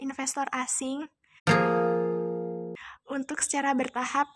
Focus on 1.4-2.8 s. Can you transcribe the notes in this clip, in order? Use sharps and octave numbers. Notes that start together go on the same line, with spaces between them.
F3 A#3 G#4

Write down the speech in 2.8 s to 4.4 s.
untuk secara bertahap